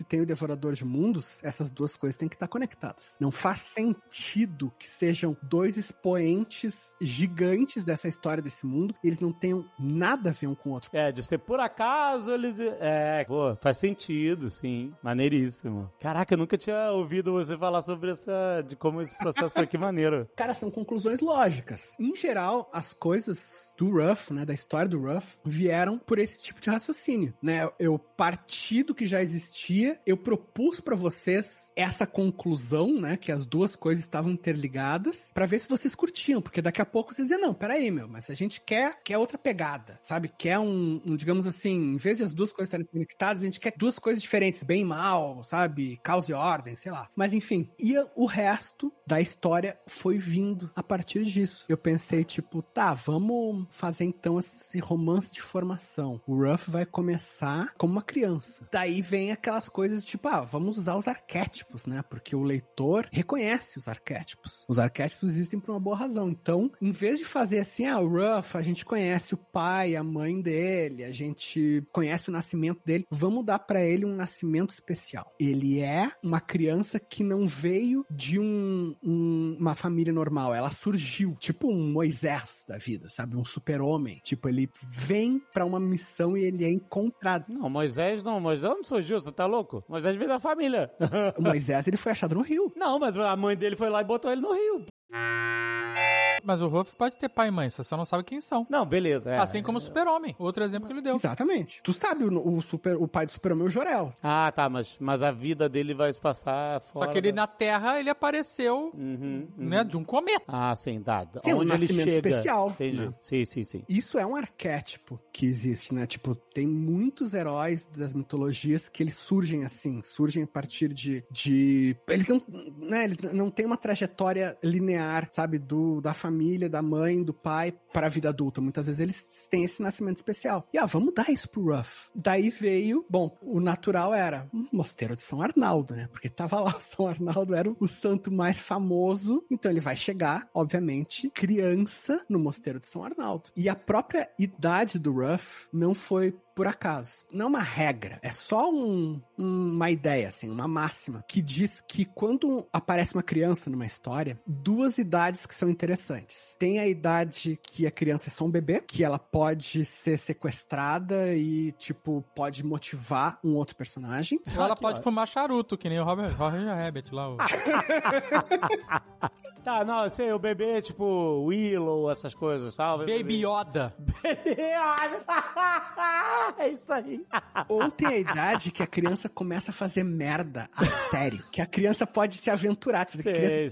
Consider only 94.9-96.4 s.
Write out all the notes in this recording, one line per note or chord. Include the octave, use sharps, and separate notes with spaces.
A#2
C#5 E5 F5 G5 A5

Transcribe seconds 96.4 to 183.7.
Mas o Ruff pode ter pai e mãe, você só não sabe quem são. Não, beleza. é. Assim como o Super-Homem, outro exemplo que ele deu. Exatamente. Tu sabe o, o super, o pai do super-homem é o Jorel. Ah, tá, mas, mas a vida dele vai se passar fora. Só que ele da- na Terra, ele apareceu, Uhum, uhum. né, de um cometa. Ah, sim, tá. Tem um Onde ele nascimento chega. especial, Entendi. né? Sim, sim, sim. Isso é um arquétipo que existe, né? Tipo, tem muitos heróis das mitologias que eles surgem assim, surgem a partir de, de eles não, né, eles não têm uma trajetória linear, sabe, do da família, da mãe, do pai para a vida adulta. Muitas vezes eles têm esse nascimento especial. E ah, vamos dar isso pro Ruff. Daí veio, bom, o natural era um mosteiro de São Arnaldo, né? Porque tava lá, São Arnaldo era o santo mais famoso, então ele vai chegar, obviamente, criança no mosteiro de São Arnaldo. E a própria idade do Ruff não foi por acaso. Não é uma regra, é só um- um- uma ideia, assim, uma máxima, que diz que quando aparece uma criança numa história, duas idades que são interessantes. Tem a idade que a criança é só um bebê, que ela pode ser sequestrada e, tipo, pode motivar um outro personagem. Ou ela pode ótimo. fumar charuto, que nem o Robert, Roger Rabbit lá. O... Tá, não, eu sei, o bebê, tipo, Willow, essas coisas, sabe? Baby Yoda. é isso aí. Ou tem a idade que a criança começa a fazer merda a sério. Que a criança pode se aventurar. Tipo, Sei, a criança